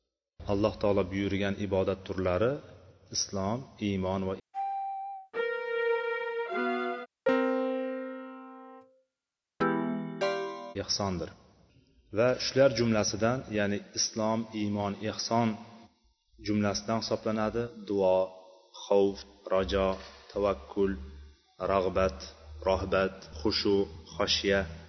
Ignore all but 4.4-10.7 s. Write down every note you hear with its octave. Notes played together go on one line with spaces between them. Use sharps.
G5
A#4 B4
B3 F#4 F5
C4 A#4 C5
E3 G#3 B3 E4 G4
G4 D5 F5 B5 C6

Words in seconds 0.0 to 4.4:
alloh taolo buyurgan ibodat turlari islom iymon va